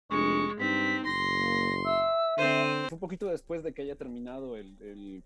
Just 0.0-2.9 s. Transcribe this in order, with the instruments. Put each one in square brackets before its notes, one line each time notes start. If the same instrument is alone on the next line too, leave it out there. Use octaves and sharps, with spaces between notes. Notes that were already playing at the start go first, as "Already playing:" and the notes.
[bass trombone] F1 [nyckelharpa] G#3 [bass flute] D4 [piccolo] C#6
[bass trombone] G2 [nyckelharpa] C4 [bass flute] D#4 [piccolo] B6
[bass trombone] F#1 [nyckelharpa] C6 [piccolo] A#6
[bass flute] A#3
[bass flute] E5 [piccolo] E6
[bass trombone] D3 [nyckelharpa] C4 C5 [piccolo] D#7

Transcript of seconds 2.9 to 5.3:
Fue un poquito después de que haya terminado el,